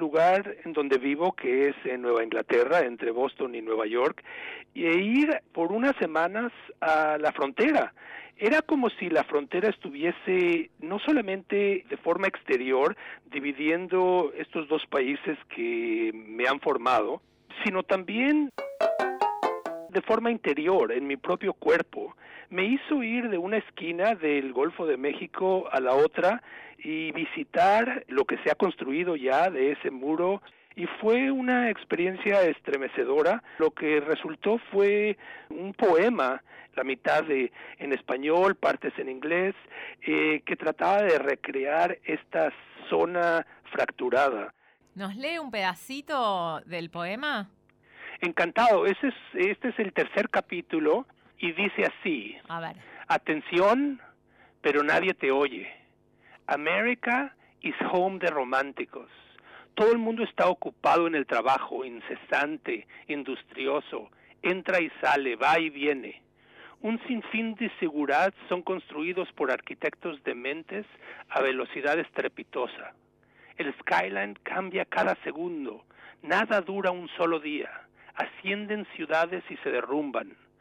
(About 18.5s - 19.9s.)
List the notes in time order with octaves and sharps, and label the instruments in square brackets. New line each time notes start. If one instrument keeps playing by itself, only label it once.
[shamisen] C#5
A#4 D#5 E5
C4 F#4
G#4 G#5 A#5
F4 A4 C5
E3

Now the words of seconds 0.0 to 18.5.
lugar en donde vivo, que es en Nueva Inglaterra, entre Boston y Nueva York, e ir por unas semanas a la frontera. Era como si la frontera estuviese no solamente de forma exterior dividiendo estos dos países que me han formado, sino también